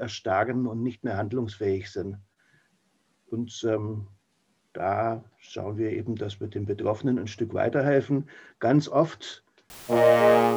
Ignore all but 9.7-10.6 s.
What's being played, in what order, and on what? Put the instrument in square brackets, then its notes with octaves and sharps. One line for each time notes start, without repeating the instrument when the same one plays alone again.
[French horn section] A#2 [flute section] D#5
[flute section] G#4